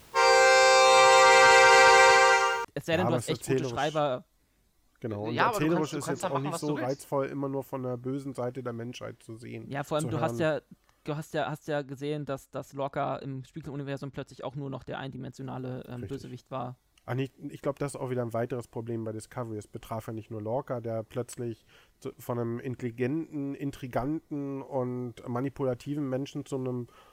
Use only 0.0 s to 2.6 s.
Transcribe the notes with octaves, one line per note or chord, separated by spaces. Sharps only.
G4 A#4 C5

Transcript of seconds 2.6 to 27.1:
es sei denn, Ja, du hast echt gute Schreiber. Genau. Und Ja, aber du erzählerisch ist jetzt auch machen, nicht was so reizvoll, immer nur von der bösen Seite der Menschheit zu sehen. Ja, vor allem, du hast ja, du hast ja, hast ja gesehen, dass, dass Lorca im Spiegeluniversum plötzlich auch nur noch der eindimensionale ähm. Bösewicht war. Ach, nicht, ich glaube, das ist auch wieder ein weiteres Problem bei Discovery. Es betraf ja nicht nur Lorca, der plötzlich zu, von einem intelligenten, intriganten und manipulativen Menschen zu einem